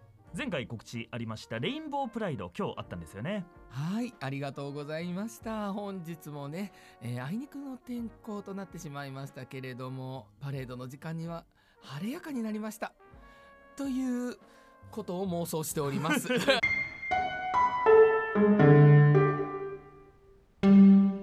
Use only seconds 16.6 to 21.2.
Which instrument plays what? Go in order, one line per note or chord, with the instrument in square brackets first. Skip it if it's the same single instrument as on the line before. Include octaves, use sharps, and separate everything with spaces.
[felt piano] C7
F#5
B5
A4
G#3
D3
G4
[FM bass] G3